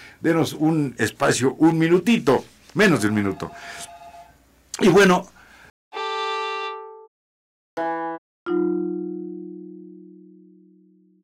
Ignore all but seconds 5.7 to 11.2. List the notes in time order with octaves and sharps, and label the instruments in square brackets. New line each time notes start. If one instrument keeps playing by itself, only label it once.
[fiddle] G4 A4
[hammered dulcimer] E3
[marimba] F#3 D#4 F4